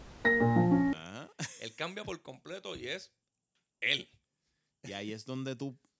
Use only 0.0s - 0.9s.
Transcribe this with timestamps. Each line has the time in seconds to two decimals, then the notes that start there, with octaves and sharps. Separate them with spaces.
0.24 A#3 A#6
0.40 A#2
0.56 F3
0.71 C#4